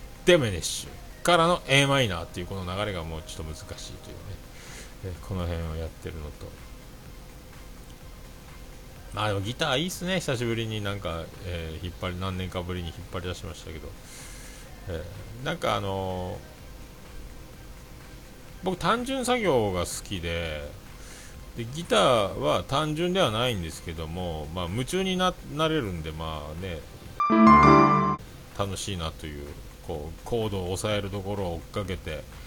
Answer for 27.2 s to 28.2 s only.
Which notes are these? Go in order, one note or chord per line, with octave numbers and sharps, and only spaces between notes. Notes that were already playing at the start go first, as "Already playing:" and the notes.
Already playing: D6
A3 E4
D2 C6
D3 G3 E4 D6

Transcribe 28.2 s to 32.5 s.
楽しいなというこうコードを押さえるところを追っかけて